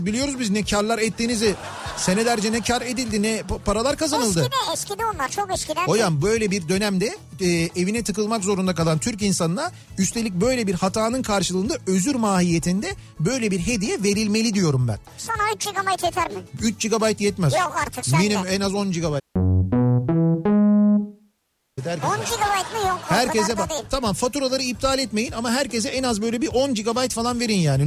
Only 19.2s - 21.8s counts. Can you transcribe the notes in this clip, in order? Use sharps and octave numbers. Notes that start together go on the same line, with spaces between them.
F#2
B2
E3
G#3